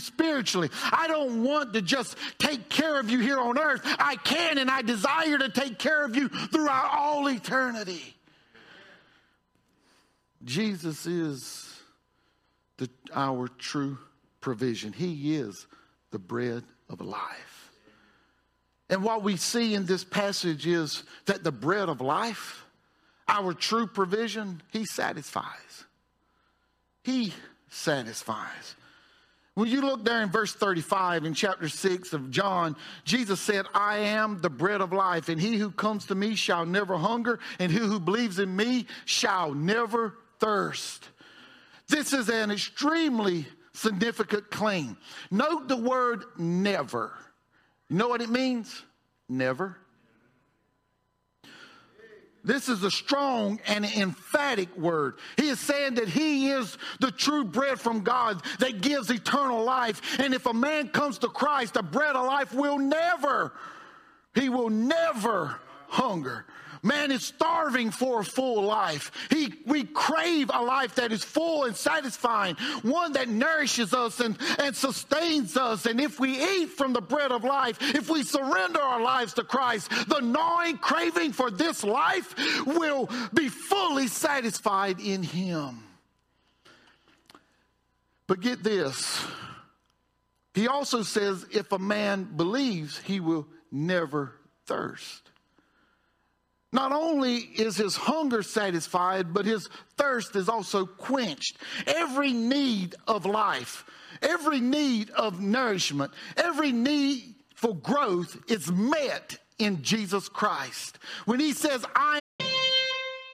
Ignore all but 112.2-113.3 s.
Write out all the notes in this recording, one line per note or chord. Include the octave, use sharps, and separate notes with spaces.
C5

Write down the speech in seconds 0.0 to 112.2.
spiritually. I don't want to just take care of you here on earth. I can and I desire to take care of you throughout all eternity. Jesus is the, our true provision. He is the bread of life. And what we see in this passage is that the bread of life, our true provision, He satisfies. He satisfies. When you look there in verse 35 in chapter 6 of John, Jesus said, I am the bread of life, and he who comes to me shall never hunger, and he who believes in me shall never thirst. This is an extremely significant claim. Note the word never. You know what it means? Never. This is a strong and emphatic word. He is saying that he is the true bread from God that gives eternal life. And if a man comes to Christ, the bread of life will never, he will never hunger. Man is starving for a full life. He, we crave a life that is full and satisfying, one that nourishes us and, and sustains us. And if we eat from the bread of life, if we surrender our lives to Christ, the gnawing craving for this life will be fully satisfied in Him. But get this. He also says, if a man believes, he will never thirst. Not only is his hunger satisfied, but his thirst is also quenched. Every need of life, every need of nourishment, every need for growth is met in Jesus Christ. When he says, I